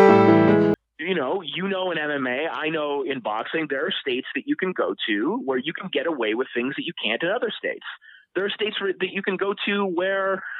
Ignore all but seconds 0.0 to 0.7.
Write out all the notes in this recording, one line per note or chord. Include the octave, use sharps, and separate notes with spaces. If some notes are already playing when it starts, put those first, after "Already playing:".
Already playing: G3 G4 A4
A2
E3
G#3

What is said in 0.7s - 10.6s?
you know, you know in MMA, I know in boxing, there are states that you can go to where you can get away with things that you can't in other states. There are states that you can go to where